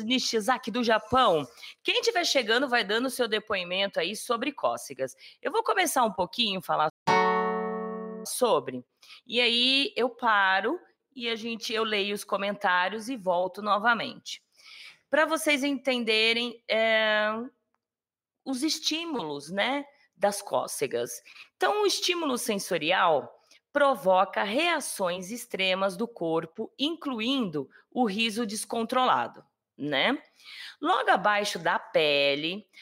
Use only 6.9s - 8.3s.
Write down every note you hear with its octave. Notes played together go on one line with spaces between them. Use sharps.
F#3 A3 F#4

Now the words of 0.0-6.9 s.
Nishizaki do Japão. Quem estiver chegando vai dando seu depoimento aí sobre cócegas. Eu vou começar um pouquinho falar